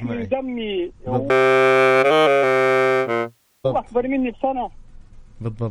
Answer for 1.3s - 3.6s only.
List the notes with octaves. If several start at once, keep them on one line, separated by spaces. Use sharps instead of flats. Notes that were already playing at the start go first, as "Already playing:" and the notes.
Already playing: C3
C#3
D#3
C#3
C3
A#2